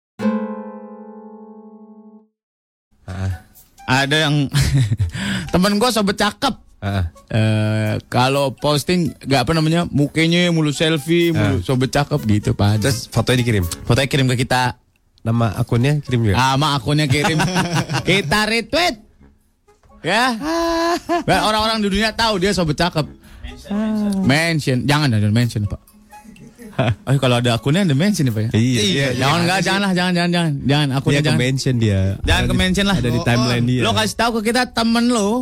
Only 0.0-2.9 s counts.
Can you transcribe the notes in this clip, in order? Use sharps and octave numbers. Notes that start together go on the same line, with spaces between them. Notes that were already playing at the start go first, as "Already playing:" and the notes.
G#3 A3 A4 B4 C5